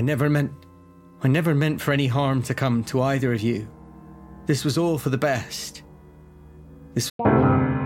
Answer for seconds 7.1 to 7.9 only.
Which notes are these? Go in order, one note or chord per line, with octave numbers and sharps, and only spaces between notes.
A#3
E1 D2 A2 C3 A3
G2 G3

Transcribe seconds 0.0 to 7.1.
never meant I never meant for any harm to come to either of you. This was all for the best. This